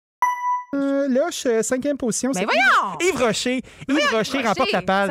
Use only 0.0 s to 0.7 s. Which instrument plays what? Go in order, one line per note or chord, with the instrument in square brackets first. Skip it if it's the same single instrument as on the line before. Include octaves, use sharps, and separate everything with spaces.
[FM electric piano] B5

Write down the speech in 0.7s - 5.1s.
Euh, Lush, euh, cinquième position. Mais c'est voyons! Yves Rocher. Yves Rocher remporte la palme.